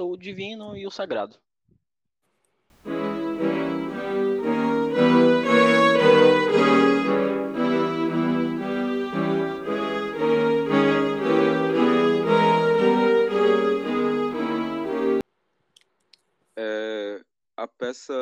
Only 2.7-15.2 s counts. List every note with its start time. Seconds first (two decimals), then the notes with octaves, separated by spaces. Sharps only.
2.87 E3 G#3 C#4 E4
3.38 E3 G3 A#3 C#4 E4
3.91 G3 B3 G4
4.43 D#3 A#3 C#4 A#4
4.95 E3 G3 B3 B4
5.47 E3 A#3 C#4 C#5
5.99 D#3 G3 B3 B4
6.52 D#3 G3 A#3 C#4 G#4
7.05 E3 G3 C#4
7.56 E3 G3 B3 E4
8.08 E3 G3 B3 E4
8.60 G3 B3 G4
9.13 E3 G3 C#4
9.65 E3 G#3 C#4 G#4
10.17 D#3 A#3 C#4 A#4
10.70 D#3 G#3 C#4 G#4
11.22 E3 A#3 C#4 G4
11.73 E3 G3 B3 G#4
12.26 E3 G#3 C#4 A#4
12.78 G3 B3 A#4
13.31 G3 A#3 C#4 G#4
13.83 D#3 G#3 B3 G#4
14.34 D#3 A#3 C#4 E4
14.87 D#3 A#3 C#4 G4